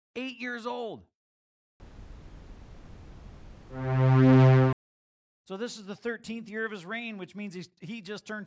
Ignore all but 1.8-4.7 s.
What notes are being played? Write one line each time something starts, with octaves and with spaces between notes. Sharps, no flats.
C3